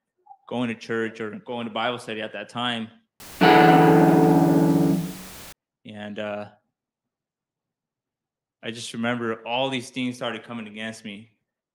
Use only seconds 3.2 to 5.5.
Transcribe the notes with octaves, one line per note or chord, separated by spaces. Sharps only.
F#2 D3 E3 D4 G#4 F#5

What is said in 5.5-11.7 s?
and uh, I just remember all these things started coming against me.